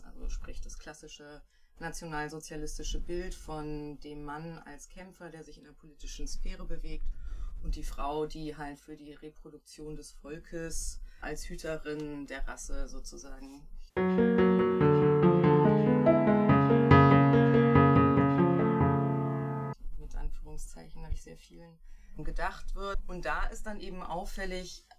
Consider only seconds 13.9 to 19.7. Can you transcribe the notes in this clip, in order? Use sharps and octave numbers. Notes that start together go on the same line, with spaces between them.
F#3
A#3
F#3
F#3
D3
D3
F3
D3
G#3
B3
E4
G#3
C#3
A#3
C#3
C#3
A#3
A#3
C#3
C#3
C#3
F3
A3
C#3